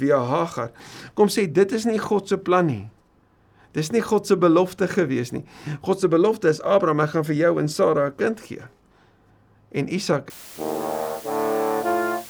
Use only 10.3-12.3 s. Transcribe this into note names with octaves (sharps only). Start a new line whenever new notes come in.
D#2 A2
A2 D3
A2 F4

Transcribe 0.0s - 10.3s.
via Hagar kom sê dit is nie God se plan nie. Dis nie God se belofte gewees nie. God se belofte is Abraham, ek gaan vir jou en Sara 'n kind gee. En Isak